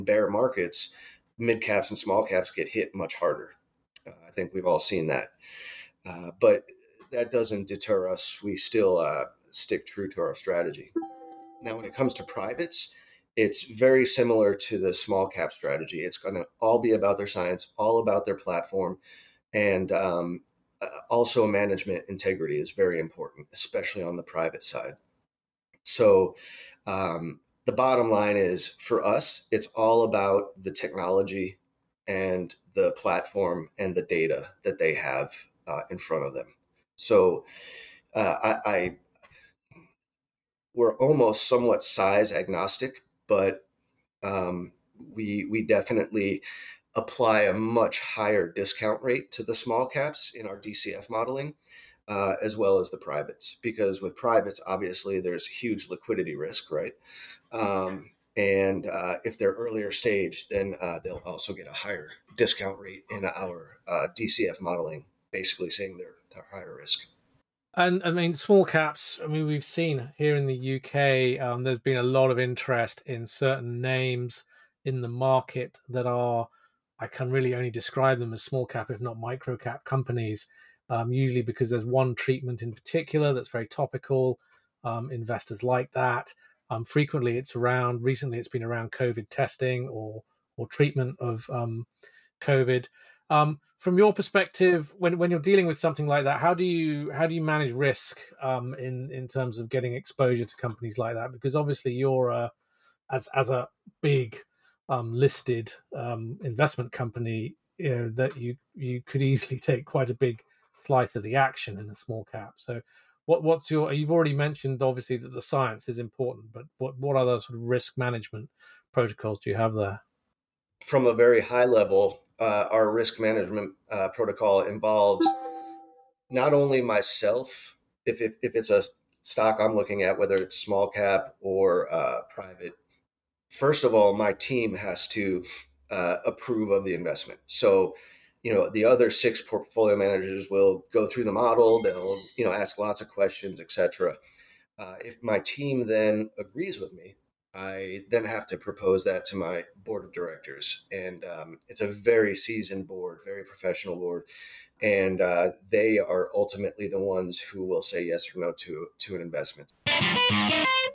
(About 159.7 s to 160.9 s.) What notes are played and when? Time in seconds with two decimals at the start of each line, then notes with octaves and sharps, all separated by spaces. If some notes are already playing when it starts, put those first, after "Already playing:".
159.87 D4 E4
160.02 F3 G3
160.16 B4
160.30 G#2
160.50 D#4 E5
160.65 C5